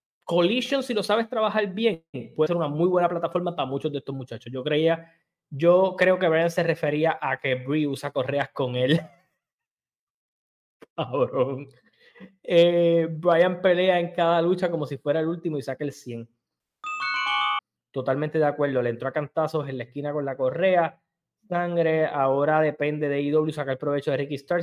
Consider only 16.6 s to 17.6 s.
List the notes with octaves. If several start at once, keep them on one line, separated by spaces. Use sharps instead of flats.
D#6 E7
C#6 D#6 F#6 C#7
C6 C#6 D7 F#7
G#5 C#6 D6 C#7 G7
D#6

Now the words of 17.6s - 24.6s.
Totalmente de acuerdo. Le entró a cantazos en la esquina con la correa. Sangre. Ahora depende de IW sacar provecho de Ricky Star.